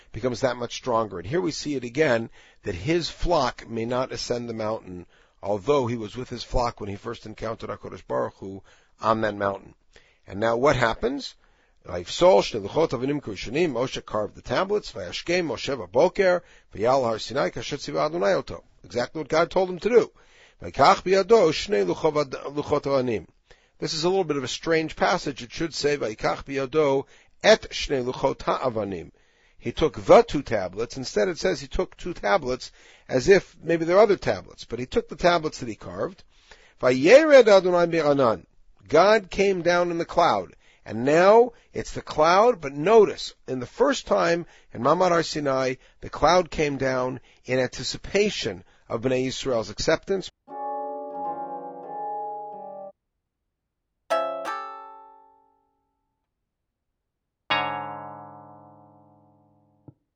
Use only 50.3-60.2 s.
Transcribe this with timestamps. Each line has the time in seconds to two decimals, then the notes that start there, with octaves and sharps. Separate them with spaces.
50.47 C#4 D4 F#4 A4
51.10 F#2 A#4 G#5
51.24 E3 F#3 F4 G5
51.83 D#3 G#4 A4
52.52 G3
54.10 F3 C#4 E5
54.45 C#4 G4 A4
57.50 G#2 D3 C#5 G#5 A#5